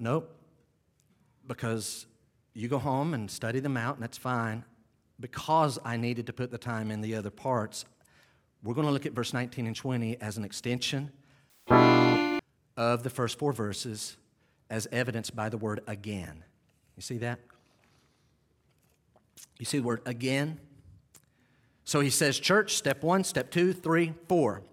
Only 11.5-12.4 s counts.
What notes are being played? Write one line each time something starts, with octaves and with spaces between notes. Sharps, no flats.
B2 G3 B3 D4 E4 F4 A4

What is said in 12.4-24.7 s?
of the first four verses, as evidenced by the word again. You see that? You see the word again? So he says, church, step one, step two, three, four.